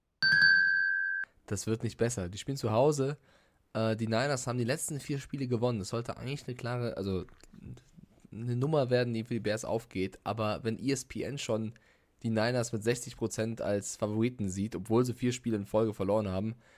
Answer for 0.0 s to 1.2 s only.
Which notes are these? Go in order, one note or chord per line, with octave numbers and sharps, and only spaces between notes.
G6
G#6
G6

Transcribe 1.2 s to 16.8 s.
das wird nicht besser. Die spielen zu Hause. Äh, die Niners haben die letzten vier Spiele gewonnen. Das sollte eigentlich eine klare, also eine Nummer werden, die für die Bears aufgeht. Aber wenn ESPN schon die Niners mit 60% als Favoriten sieht, obwohl sie vier Spiele in Folge verloren haben,